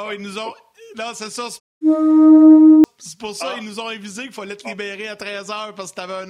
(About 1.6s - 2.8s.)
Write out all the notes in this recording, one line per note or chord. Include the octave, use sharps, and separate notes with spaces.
D#4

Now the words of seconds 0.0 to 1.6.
Non, ils nous ont. Non, c'est ça.